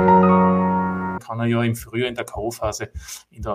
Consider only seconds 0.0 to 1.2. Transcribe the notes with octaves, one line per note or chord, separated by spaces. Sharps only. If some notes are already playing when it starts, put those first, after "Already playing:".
Already playing: F#2 F#3 A#4
A#5
D#6
C#6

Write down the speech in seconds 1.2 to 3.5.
kann er ja im Frühjahr in der K.O.-Phase in der